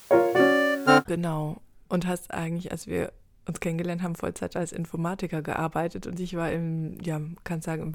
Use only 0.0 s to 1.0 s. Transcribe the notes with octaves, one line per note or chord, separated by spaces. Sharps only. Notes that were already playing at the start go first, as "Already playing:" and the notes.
F4 A#4 C#5
C#4 F#4 D5
D3 C4 F6